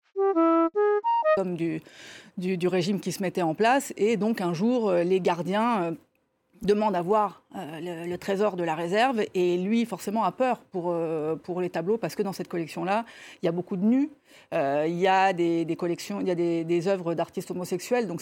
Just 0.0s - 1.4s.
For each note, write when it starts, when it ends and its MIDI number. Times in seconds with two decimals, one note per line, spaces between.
0.16 0.34 67
0.35 0.66 64
0.75 0.98 68
1.04 1.21 82
1.24 1.33 75